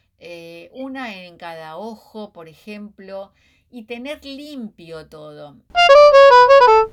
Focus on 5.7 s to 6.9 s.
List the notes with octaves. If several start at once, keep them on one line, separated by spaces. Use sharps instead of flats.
F5
C#5
D5
C#5
B4
C#5
B4
A4